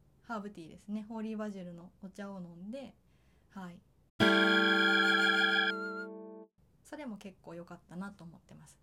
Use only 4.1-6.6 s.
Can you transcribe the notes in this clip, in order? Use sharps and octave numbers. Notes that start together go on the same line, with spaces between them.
G3 A3 E4 G5 F6 G#6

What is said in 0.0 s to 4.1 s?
ハーブティーですね。ホーリーバジルのお茶を飲んではい。